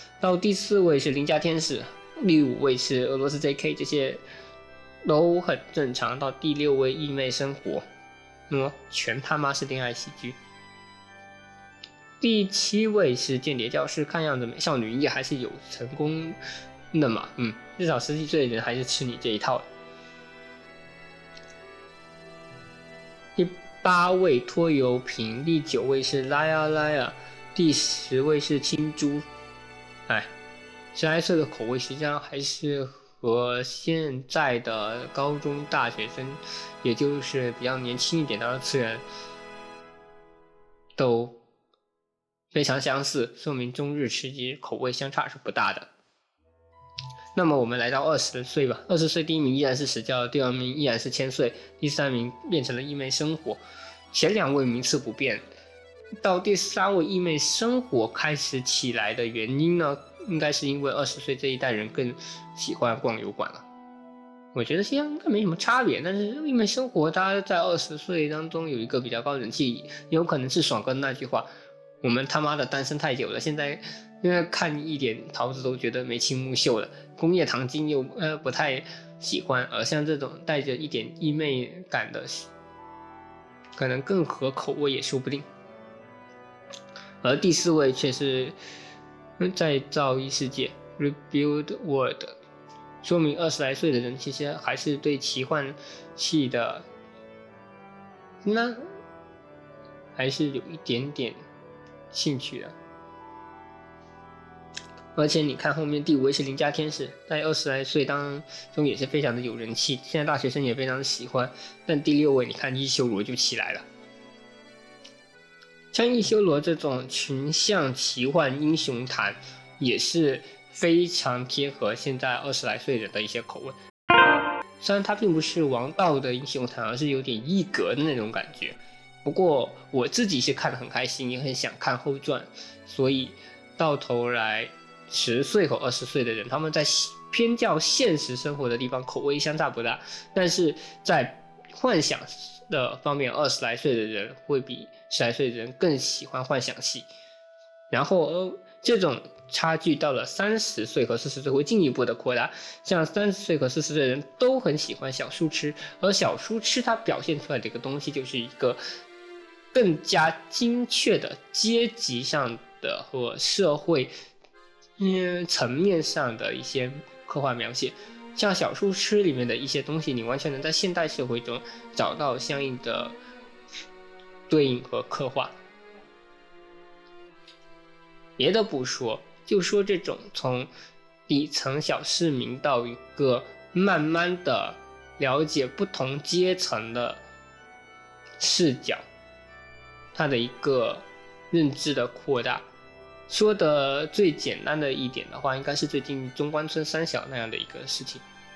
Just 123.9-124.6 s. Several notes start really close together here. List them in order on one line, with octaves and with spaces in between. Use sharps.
F4 A#4 C5 D#4 D4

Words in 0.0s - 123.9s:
到第四位是邻家天使，第五位是俄罗斯 J.K，这些 都很正常。到第六位异妹生活，那么全他妈是恋爱喜剧。第七位是间谍教师，看样子美少女也还是有成功的嘛，嗯，至少十几岁的人还是吃你这一套。的八位拖油瓶，第九位是拉呀拉呀，第十位是青珠。哎，十来岁的口味实际上还是和现在的高中大学生，也就是比较年轻一点的二次元，都非常相似，说明中日吃鸡口味相差是不大的。那么我们来到二十岁吧，二十岁第一名依然是石教，第二名依然是千岁，第三名变成了异妹生活，前两位名次不变。到第三位异妹生活开始起来的原因呢，应该是因为二十岁这一代人更喜欢逛油馆了。我觉得现在应该没什么差别，但是异妹生活它在二十岁当中有一个比较高人气，有可能是爽哥那句话：我们他妈的单身太久了，现在。因为看一点桃子都觉得眉清目秀了，工业糖精又呃不太喜欢，而像这种带着一点异妹感的，可能更合口味也说不定。而第四位却是 再造一世界 （Rebuild World），说明二十来岁的人其实还是对奇幻系的那还是有一点点兴趣的。而且你看后面第五位是邻家天使，在二十来岁当中也是非常的有人气，现在大学生也非常的喜欢。但第六位你看一修罗就起来了，像一修罗这种群像奇幻英雄坛也是非常贴合现在二十来岁人的一些口味。